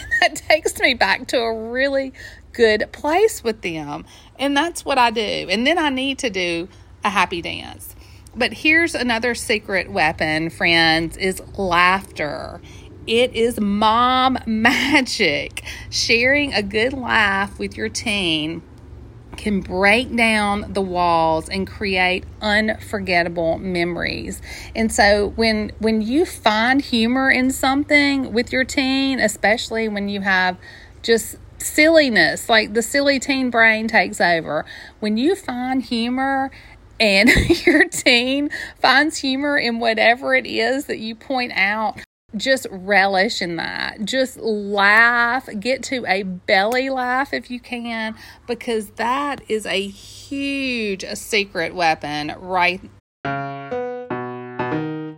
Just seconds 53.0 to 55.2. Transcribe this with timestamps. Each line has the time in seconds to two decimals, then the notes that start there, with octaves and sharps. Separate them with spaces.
53.25 C#3
53.71 B3
54.10 B2
54.59 B2
54.72 D#3